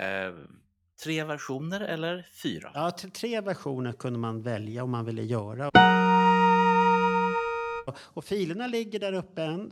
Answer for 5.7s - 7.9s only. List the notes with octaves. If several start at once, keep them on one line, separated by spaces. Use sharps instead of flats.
F#3 A#4 F#5 A#5 D#6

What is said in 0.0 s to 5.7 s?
Eh, tre versioner eller fyra? Ja, till tre versioner kunde man välja om man ville göra.